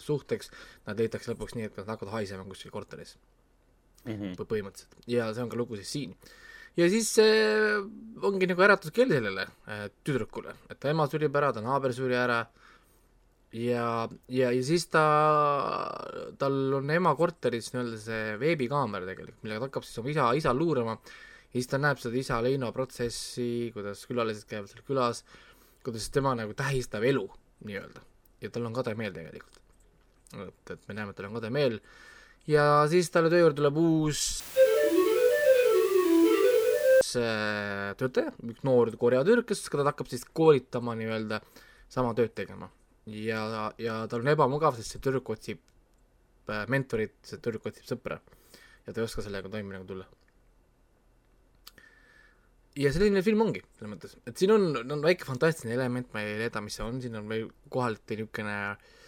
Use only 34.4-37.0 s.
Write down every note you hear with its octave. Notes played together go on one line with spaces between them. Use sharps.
C5
A4
D5
E4
F#4
A4
B4
D5
C5
B4
A4
F#4
G4
F#4
E4
A4
G4
B4
A4
B4
D5
C5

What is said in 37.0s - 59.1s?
äh, töötaja, üks noor Korea tüdruk, kes ta hakkab siis koolitama nii-öelda sama tööd tegema. ja, ja tal on ebamugav, sest see tüdruk otsib äh, mentorit, see tüdruk otsib sõpra. Ja ta ei oska sellega toime nagu tulla. Ja selline film ongi, selles mõttes, et siin on, on väike fantastiline element, ma ei leeda, mis see on, siin on veel kohati niisugune,